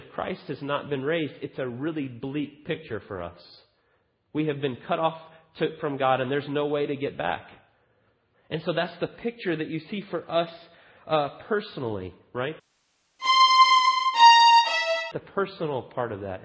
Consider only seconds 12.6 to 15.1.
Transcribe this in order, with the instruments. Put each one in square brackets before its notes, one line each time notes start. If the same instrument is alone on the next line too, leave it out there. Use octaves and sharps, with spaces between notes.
[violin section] C6
A#5
E5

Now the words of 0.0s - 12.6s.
if Christ has not been raised, it's a really bleak picture for us. We have been cut off to, from God, and there's no way to get back. And so that's the picture that you see for us uh, personally, right?